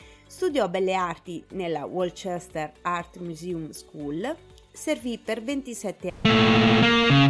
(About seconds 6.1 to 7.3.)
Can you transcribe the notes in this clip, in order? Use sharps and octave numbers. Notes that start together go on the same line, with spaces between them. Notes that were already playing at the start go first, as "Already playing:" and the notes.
A#2 A3
A#3
C#3